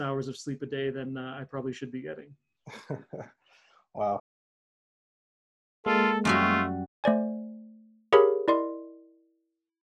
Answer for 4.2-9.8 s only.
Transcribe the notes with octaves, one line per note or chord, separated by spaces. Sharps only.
G#3 A#3 F4 A4
F#2 G3 A3 F4 F#4
A3 C5 D5 G#5
G4 G#4 A#4 C#5 F5 B5
E4 A#4 D5 D#5 C6